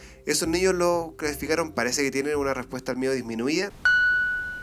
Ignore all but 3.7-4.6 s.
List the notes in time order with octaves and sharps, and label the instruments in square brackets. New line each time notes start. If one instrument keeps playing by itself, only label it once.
[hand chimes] F#6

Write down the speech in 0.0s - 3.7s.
Esos niños lo clasificaron, parece que tienen una respuesta al miedo disminuida.